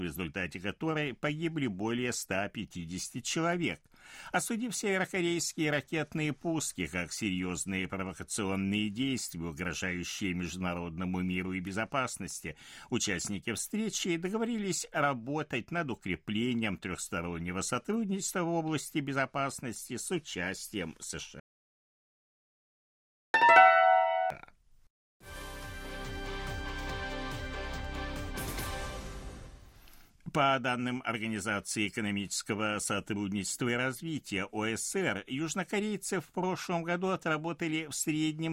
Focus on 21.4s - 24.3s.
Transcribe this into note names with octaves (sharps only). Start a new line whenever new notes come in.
A5
A#5
E5
F#5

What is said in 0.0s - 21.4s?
в результате которой погибли более 150 человек. Осудив северокорейские ракетные пуски как серьезные провокационные действия, угрожающие международному миру и безопасности, участники встречи договорились работать над укреплением трехстороннего сотрудничества в области безопасности с участием США.